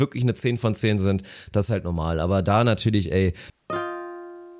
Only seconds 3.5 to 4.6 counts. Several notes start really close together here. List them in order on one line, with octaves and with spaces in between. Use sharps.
D#5 F4 G5